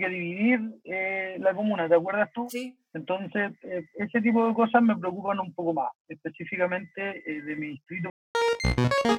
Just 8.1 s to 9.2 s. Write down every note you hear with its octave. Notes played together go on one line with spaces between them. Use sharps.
A#4
B1 C7
B2
C#5
A#3 G#4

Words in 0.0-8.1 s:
que dividir eh, la comuna, ¿te acuerdas tú? Sí. Entonces, eh, ese tipo de cosas me preocupan un poco más, específicamente eh, de mi distrito